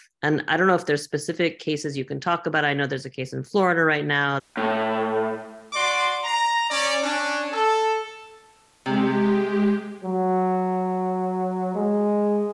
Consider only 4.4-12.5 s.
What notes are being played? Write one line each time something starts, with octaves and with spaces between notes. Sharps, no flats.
A2
F#4 D5 C6 D6
A#5
C#4 D5
C#4 D4
A4
C3 G#3 G4
F#3
G#3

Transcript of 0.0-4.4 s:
And I don't know if there's specific cases you can talk about. I know there's a case in Florida right now.